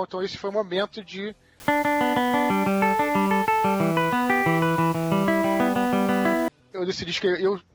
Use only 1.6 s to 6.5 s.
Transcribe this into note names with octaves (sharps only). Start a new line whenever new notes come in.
D4
D4
B3
B3
D4
G3
G3
A4
D4
G3
A4
A4
G3
E3
B4
B3
G4
E3
B4
E3
E3
G3
E4
G3
B3
B3
G3
B3
E4